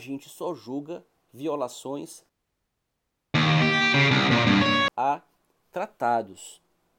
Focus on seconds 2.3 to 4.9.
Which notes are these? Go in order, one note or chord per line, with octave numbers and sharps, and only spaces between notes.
D#2
G4
C#3
C2
A#2
G2
C#5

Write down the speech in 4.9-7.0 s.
a tratados.